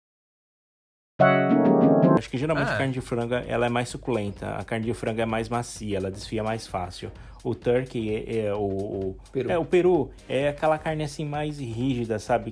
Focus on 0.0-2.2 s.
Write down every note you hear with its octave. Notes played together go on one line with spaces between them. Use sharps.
C#3 F#3 C#5 D#5 E5 F#5
A3 A#3 C#4 D#4
F3 G#3 A#3 C#4 G4
D#3 A3 C4 C#4
D#3 E3 F#3 C4 A4 C5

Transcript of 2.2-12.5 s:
Acho que geralmente Ah. a carne de frango ela é mais suculenta, a carne de frango é mais macia, ela desfia mais fácil. O turkey é, é o, o Peru. é o peru é aquela carne assim mais rígida, sabe?